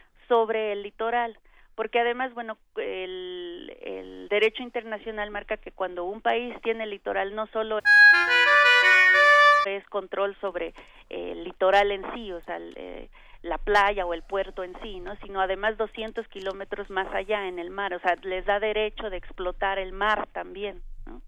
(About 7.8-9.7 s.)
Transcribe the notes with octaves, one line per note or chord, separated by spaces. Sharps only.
G#5
F4
B4
D5
B4
F#4
D5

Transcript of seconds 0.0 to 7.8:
sobre el litoral porque además, bueno, el, derecho internacional marca que cuando un país tiene litoral no solo